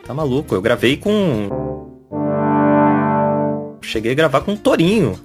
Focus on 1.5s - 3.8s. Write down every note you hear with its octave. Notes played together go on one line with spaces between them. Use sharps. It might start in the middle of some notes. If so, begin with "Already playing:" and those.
Already playing: D2 C3
G2 D3 A3 D4